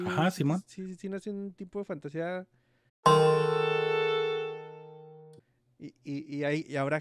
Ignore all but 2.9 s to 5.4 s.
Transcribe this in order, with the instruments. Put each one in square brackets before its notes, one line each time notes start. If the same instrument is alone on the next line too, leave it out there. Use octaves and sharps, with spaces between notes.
[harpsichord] D#3 [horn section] F#4 G#4 A4 [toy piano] C6